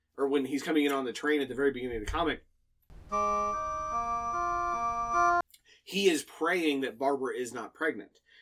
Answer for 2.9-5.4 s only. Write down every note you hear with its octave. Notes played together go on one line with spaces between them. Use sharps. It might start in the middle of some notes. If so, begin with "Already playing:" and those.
G#3 D6
D#4
A#3
F4
A#3
F4